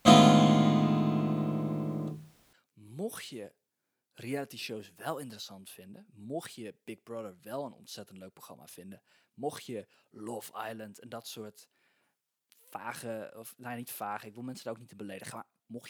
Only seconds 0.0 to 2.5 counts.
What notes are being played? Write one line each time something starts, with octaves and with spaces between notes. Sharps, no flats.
A2 D3 D#3 G#3 B3 F4